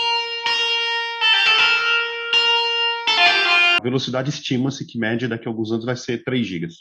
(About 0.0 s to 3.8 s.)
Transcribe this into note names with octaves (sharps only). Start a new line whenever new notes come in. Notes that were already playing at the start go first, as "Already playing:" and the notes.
Already playing: A#4
A#4
A4
G4
A4
A#4
A#4
A4
F4
G4
F4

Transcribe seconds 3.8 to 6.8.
velocidade estima-se que média daqui a alguns anos vai ser 3 GB.